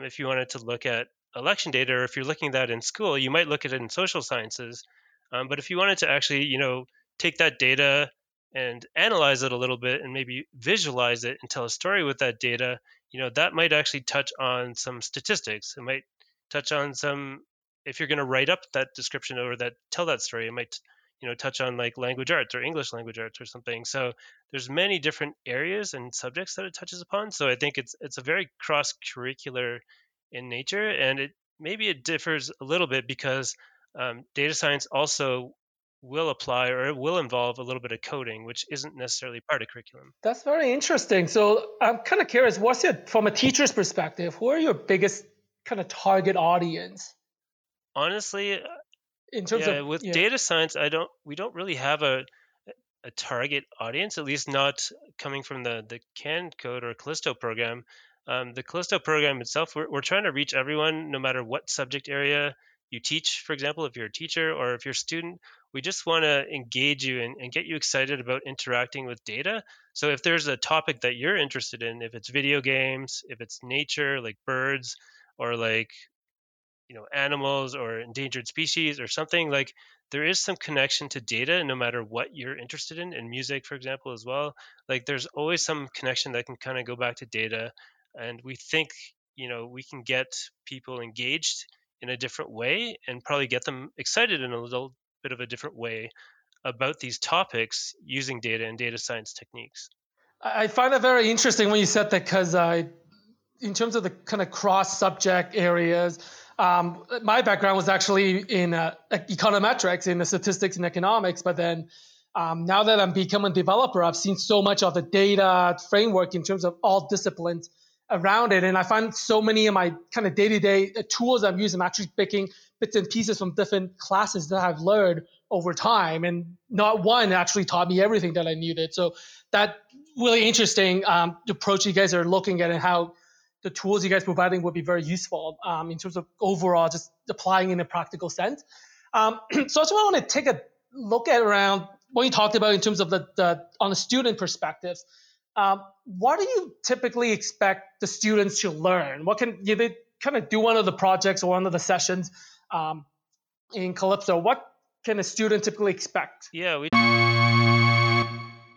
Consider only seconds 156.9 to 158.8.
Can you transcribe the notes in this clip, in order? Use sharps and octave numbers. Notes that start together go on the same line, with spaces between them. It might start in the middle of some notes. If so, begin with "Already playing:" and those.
A#2 C#6 C#7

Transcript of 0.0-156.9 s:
if you wanted to look at election data, or if you're looking at that in school, you might look at it in social sciences. Um, but if you wanted to actually, you know, take that data and analyze it a little bit and maybe visualize it and tell a story with that data, you know, that might actually touch on some statistics. It might touch on some if you're going to write up that description or that tell that story, it might you know touch on like language arts or English language arts or something. So there's many different areas and subjects that it touches upon. So I think it's it's a very cross curricular in nature, and it maybe it differs a little bit because um, data science also will apply or it will involve a little bit of coding, which isn't necessarily part of curriculum. That's very interesting. So I'm kind of curious, what's it from a teacher's perspective? Who are your biggest kind of target audience? Honestly, in terms yeah, of with yeah. data science, I don't we don't really have a a target audience, at least not coming from the the CanCode or Callysto program. Um, the Callysto program itself, we're, we're trying to reach everyone, no matter what subject area you teach. For example, if you're a teacher or if you're a student, we just want to engage you and, and get you excited about interacting with data. So if there's a topic that you're interested in, if it's video games, if it's nature, like birds, or like you know animals or endangered species or something like there is some connection to data no matter what you're interested in in music for example as well like there's always some connection that can kind of go back to data and we think you know we can get people engaged in a different way and probably get them excited in a little bit of a different way about these topics using data and data science techniques I find that very interesting when you said that because I, in terms of the kind of cross subject areas, um, my background was actually in uh, econometrics, in the statistics and economics. But then um, now that I'm becoming a developer, I've seen so much of the data framework in terms of all disciplines around it. And I find so many of my kind of day to day tools I'm using, I'm actually picking bits and pieces from different classes that I've learned over time. And not one actually taught me everything that I needed. So that really interesting um, approach you guys are looking at and how the tools you guys providing would be very useful um, in terms of overall just applying in a practical sense. Um, so I just want to take a look at around what you talked about in terms of the, the on the student perspectives. Um, what do you typically expect the students to learn? What can you they kind of do one of the projects or one of the sessions um, in Calypso? What can a student typically expect? Yeah, we